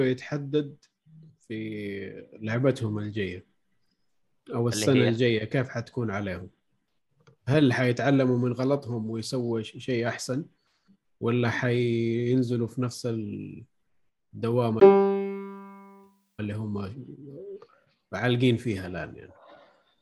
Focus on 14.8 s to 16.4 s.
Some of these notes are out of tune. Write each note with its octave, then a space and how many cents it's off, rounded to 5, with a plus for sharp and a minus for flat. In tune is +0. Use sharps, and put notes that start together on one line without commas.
G3 +10